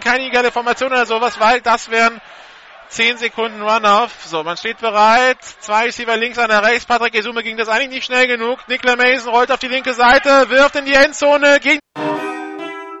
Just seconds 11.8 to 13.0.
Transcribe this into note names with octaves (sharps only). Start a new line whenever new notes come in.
C#3 G3 A#3
B3 D#4 G4
E4